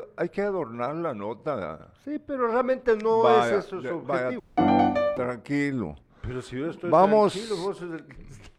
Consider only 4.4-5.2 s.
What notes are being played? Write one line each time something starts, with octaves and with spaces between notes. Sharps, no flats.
G1 G2 E3 B3 D4 F#5
G5
F#5
D5